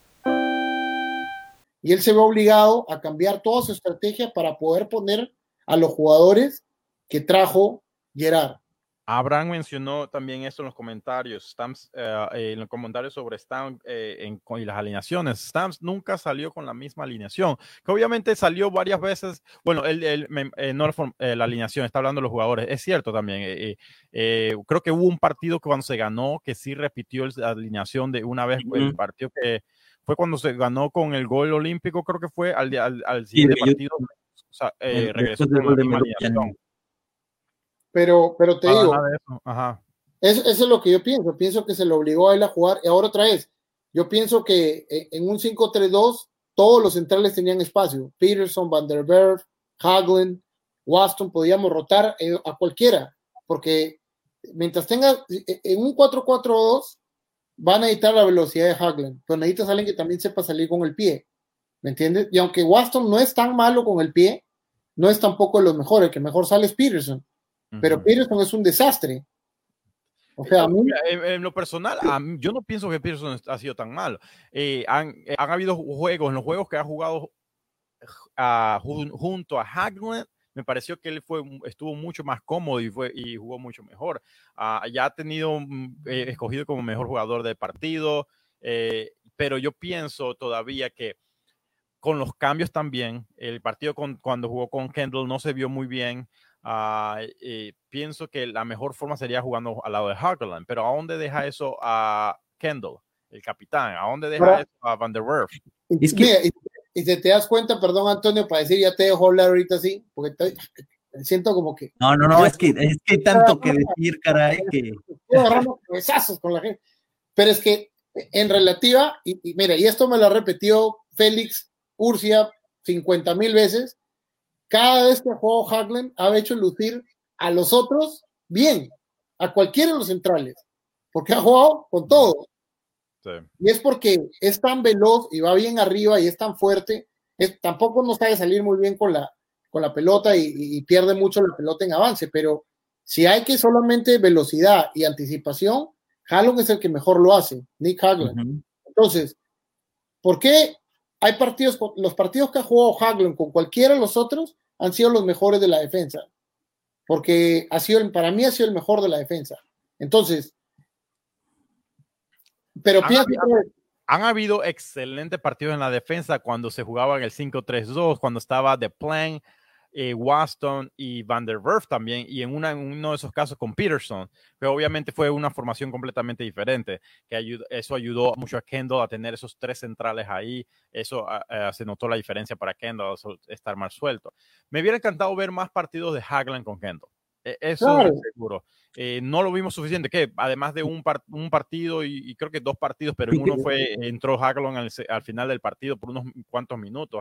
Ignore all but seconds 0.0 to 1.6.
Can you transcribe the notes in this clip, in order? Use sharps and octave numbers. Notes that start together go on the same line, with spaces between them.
C4 E4 D5 G5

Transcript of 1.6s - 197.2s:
Y él se ve obligado a cambiar toda su estrategia para poder poner a los jugadores que trajo Gerard. Abraham mencionó también esto en los comentarios, Stamps, eh, eh, en los comentarios sobre Stamps eh, y las alineaciones. Stamps nunca salió con la misma alineación, que obviamente salió varias veces. Bueno, él, no la alineación, está hablando de los jugadores. Es cierto también. creo que hubo un partido que cuando se ganó que sí repitió la alineación de una vez, el partido que fue cuando se ganó con el gol olímpico, creo que fue al, al, siguiente partido. O sea, regresó con la misma. Pero, pero te digo, eso. es lo que yo pienso. Pienso que se le obligó a él a jugar. Y ahora otra vez, yo pienso que eh, en un 5-3-2 todos los centrales tenían espacio. Peterson, Van der Berg, Haglund, Waston, podíamos rotar eh, a cualquiera. Porque mientras tenga eh, en un 4-4-2 van a necesitar la velocidad de Haglund, pero necesitas alguien que también sepa salir con el pie. ¿Me entiendes? Y aunque Waston no es tan malo con el pie, no es tampoco de los mejores. El que mejor sale es Peterson pero Peterson es un desastre. O sea, a mí... en, lo personal, yo no pienso que Peterson ha sido tan malo. Eh, han, eh, han, habido juegos, en los juegos que ha jugado junto a Haglund, me pareció que él fue, estuvo mucho más cómodo y, fue, y jugó mucho mejor. Uh, ya ha tenido mm, eh, escogido como mejor jugador del partido, eh, pero yo pienso todavía que con los cambios también, el partido con, cuando jugó con Kendall no se vio muy bien. Uh, pienso que la mejor forma sería jugando al lado de Hartland, pero ¿a dónde deja eso a Kendall, el capitán? ¿A dónde deja eso a Van der Werf? Y, si te das cuenta, perdón Antonio, para decir ya te dejo hablar ahorita así, porque estoy, siento como que... No, no, no, es que es que tanto que decir, caray, que... con la gente. Pero es que en relativa, y, y mira, y esto me lo ha repetido Félix Urcia 50 mil veces, cada vez que ha jugado Haglen ha hecho lucir a los otros bien, a cualquiera de los centrales, porque ha jugado con Y es porque es tan veloz y va bien arriba y es tan fuerte, tampoco no sabe salir muy bien con la, con la pelota y, pierde mucho la pelota en avance, pero si hay que solamente velocidad y anticipación, Haglen es el que mejor lo hace, Nick Haglen. Entonces, ¿por qué hay partidos, los partidos que ha jugado Haglen con cualquiera de los otros han sido los mejores de la defensa? Porque ha sido, para mí ha sido el mejor de la defensa. Entonces, pero pienso, han habido excelentes partidos en la defensa cuando se jugaba en el 5-3-2, cuando estaba The Plan, eh, Waston y Van der Werf también, y en, una, en, uno de esos casos con Peterson, pero obviamente fue una formación completamente diferente, que ayudó, eso ayudó mucho a Kendall a tener esos tres centrales ahí, eso uh, se notó la diferencia para Kendall estar más suelto. Me hubiera encantado ver más partidos de Hagland con Kendall. E, eso claro. seguro. Eh, no lo vimos suficiente, que además de un, un partido y, y, creo que dos partidos, pero uno fue, entró Haglon al, al, final del partido por unos cuantos minutos.